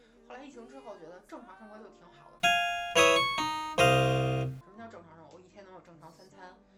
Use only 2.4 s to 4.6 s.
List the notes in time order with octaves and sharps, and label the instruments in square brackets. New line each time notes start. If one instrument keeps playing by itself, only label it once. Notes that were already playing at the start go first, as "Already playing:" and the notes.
[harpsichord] F5 G#5
E3 C#5 E5 D#6
C#6
D#4
C2 C5 D#5 F5